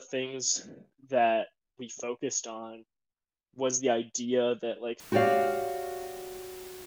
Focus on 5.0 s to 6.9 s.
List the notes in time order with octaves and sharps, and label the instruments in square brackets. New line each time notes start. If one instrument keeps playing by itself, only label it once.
[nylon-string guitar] F#4 G4 C#5 D5 F5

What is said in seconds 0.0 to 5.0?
things that we focused on was the idea that like